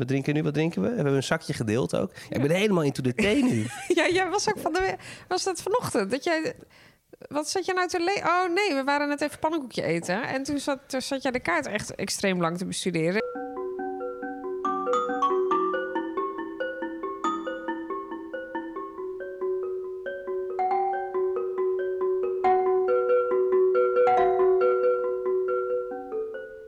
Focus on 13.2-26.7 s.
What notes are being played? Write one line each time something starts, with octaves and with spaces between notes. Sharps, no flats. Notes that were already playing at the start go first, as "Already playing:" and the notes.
Already playing: B4
C#4
F#4
C#4
B4
C#4
F#4
C#4 D6
B4
D#6
C#4
C#6
F#4
E4 D6
C5
E4
G4
E4
C5
E4
G4
E4 D#6
C5
E4
G4
E4
C5
E4
G4
F#4
C#5
F#4
A#4
F#4
C#5
F#4
A#4
F#5
F#4 G5
C#5
F#4
A#4
F#4
C#5
F#4
A#4
F#4 F#5
F#4
B4
B4
F#4
F#4
B4
B4
F#5
F#4 F5
F#4
B4
B4
F#4
F#4
B4
B4
C#4
A4
C5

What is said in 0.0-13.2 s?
Wat drinken we nu? Wat drinken we? We hebben een zakje gedeeld ook. Ja, ik ben helemaal into de thee nu. Ja, jij was ook van de was dat vanochtend dat jij wat zat je nou te le Oh nee, we waren net even pannenkoekje eten en toen zat, toen zat jij de kaart echt extreem lang te bestuderen.